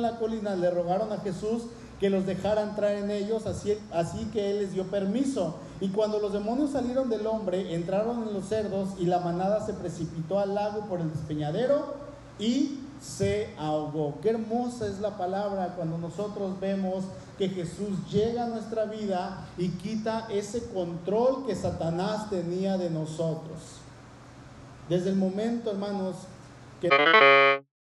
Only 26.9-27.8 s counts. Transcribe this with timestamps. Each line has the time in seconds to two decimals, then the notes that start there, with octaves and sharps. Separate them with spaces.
26.91 C#3
26.98 D3
27.06 E3
27.13 A3
27.21 C#3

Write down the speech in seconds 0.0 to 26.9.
la colina, le rogaron a Jesús que los dejara entrar en ellos, así, así que él les dio permiso. Y cuando los demonios salieron del hombre, entraron en los cerdos y la manada se precipitó al lago por el despeñadero y se ahogó. Qué hermosa es la palabra cuando nosotros vemos que Jesús llega a nuestra vida y quita ese control que Satanás tenía de nosotros. Desde el momento, hermanos, que